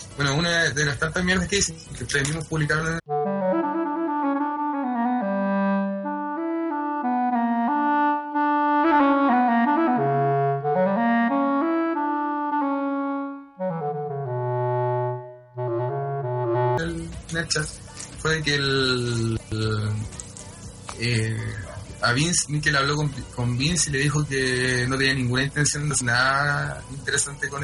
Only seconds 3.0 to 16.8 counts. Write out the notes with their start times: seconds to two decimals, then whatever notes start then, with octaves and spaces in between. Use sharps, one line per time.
3.09 D3
3.25 G3
3.41 F#3
3.53 E4
3.63 D4
3.74 E4
3.85 D4
3.96 E4
4.08 D4
4.24 C#4
4.35 C#4
4.39 D4
4.57 D4
4.74 C#4
4.83 B3
4.95 A#3
5.05 B3
5.22 G3
6.05 D4
6.37 E4
6.70 D4
7.03 B3
7.32 B3
7.35 A#3
7.68 D4
8.34 D4
8.84 E4
8.91 D4
9.00 C#4
9.29 A#3
9.33 B3
9.48 A#3
9.66 D4
9.77 E4
9.88 B3
9.98 C#3
10.63 D3
10.75 F#3
10.86 G3
10.97 A#3
11.30 C#4
11.62 E4
11.95 D4
12.52 D4
12.62 C#4
13.59 F#3
13.70 E3
13.81 D3
13.93 D3
14.09 C#3
14.26 B2
15.57 B2
15.68 A#2
15.79 B2
15.90 C#3
16.23 B2
16.45 A#2
16.55 B2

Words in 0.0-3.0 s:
Bueno, una de las tantas mierdas que dicen, que ustedes mismos publicaron en